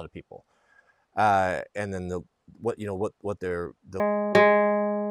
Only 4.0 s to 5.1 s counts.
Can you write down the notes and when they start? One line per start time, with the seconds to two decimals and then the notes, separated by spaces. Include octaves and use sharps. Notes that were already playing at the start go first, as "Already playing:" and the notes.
Already playing: G#3
4.35 G#3